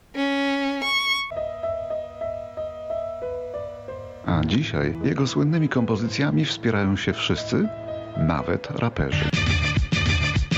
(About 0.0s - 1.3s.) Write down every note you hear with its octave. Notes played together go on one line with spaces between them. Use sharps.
C#4
C#6